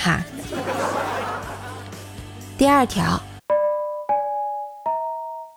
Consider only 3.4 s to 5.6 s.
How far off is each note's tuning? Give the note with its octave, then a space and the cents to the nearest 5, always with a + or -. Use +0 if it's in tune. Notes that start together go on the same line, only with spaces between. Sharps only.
D5 +25 B5 +0
D5 -20 G#5 +0
E5 -40 A#5 +0